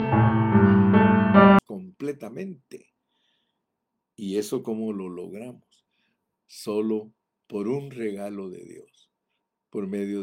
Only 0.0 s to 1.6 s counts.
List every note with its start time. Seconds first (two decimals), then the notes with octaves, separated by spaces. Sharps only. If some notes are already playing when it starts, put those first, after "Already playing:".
Already playing: C3 A3
0.12 A2
0.52 G2
0.93 A3
1.34 G3 D5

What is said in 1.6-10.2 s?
completamente. ¿Y eso cómo lo logramos? Solo por un regalo de Dios, por medio